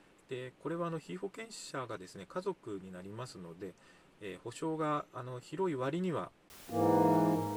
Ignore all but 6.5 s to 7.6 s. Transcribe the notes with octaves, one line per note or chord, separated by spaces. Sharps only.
G#2 E3 A#3